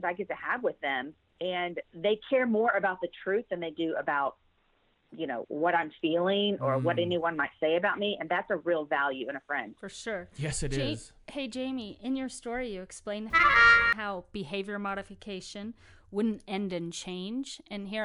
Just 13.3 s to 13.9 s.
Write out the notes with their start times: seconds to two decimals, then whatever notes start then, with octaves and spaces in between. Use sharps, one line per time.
13.34 E4
13.39 F4
13.44 D5
13.49 C#5
13.54 A#4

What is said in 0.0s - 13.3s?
I get to have with them, and they care more about the truth than they do about, you know, what I'm feeling or what Mm. anyone might say about me. And that's a real value in a friend. For sure. Yes, it is. Ja- Hey, Jamie, in your story, you explained